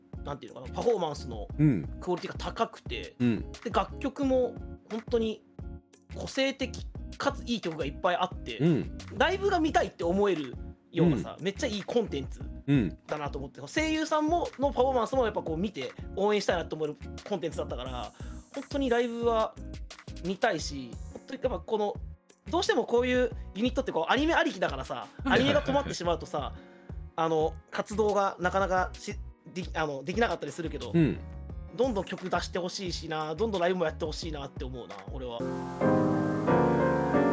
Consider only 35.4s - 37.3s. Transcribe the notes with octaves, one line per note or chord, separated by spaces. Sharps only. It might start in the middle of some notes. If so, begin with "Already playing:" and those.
Already playing: C2 C3 F3 C5
A#1 G#2 D#3 G3 B3 C5
D2 C#3 F3 A#3 D4 B4
C5
C#3 F#3 A#3 D4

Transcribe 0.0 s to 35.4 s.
なんていうのかなパフォーマンスのうん。クオリティが高くてうん。で楽曲も本当に個性的かついい曲がいっぱいあって、うん。ライブが見たいって思えるようなさ、めっちゃいいコンテンツうん。だなと思って声優さんものパフォーマンスもやっぱこう見て応援したいなと思えるコンテンツだったから本当にライブは見たいし本当にやっぱこのどうしてもこういうユニットってこうアニメありきだからさアニメが止まってしまうとさあの活動がなかなかしできあのできなかったりするけど、うんどんどん曲出してほしいしなどんどんライブもやってほしいなって思うな俺は。